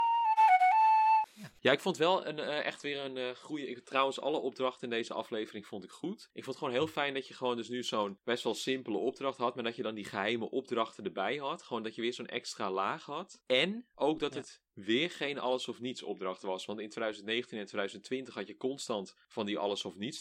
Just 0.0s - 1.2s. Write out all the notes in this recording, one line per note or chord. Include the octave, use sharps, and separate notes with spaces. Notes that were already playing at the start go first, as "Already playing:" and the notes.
Already playing: A#5
A5
A5
F#5
F#5
A5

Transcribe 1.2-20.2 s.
Ja, ik vond wel een, eh, echt weer een eh goede. Ik, trouwens, alle opdrachten in deze aflevering vond ik goed. Ik vond het gewoon heel fijn dat je gewoon dus nu zo'n best wel simpele opdracht had. Maar dat je dan die geheime opdrachten erbij had. Gewoon dat je weer zo'n extra laag had. En ook dat Ja. het weer geen alles of niets opdracht was. Want in 2019 en 2020 had je constant van die alles of niets.